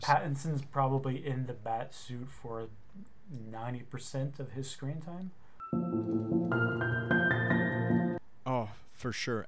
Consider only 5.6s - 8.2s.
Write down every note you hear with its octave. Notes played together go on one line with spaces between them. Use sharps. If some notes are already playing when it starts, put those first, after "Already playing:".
Already playing: E6
F3
A2
A2
F3
A#2 F6
A#2
G6
A#2
F3 G6
A#2 A6
F3 A#6
A#2
F3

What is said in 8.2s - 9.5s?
Oh, for sure.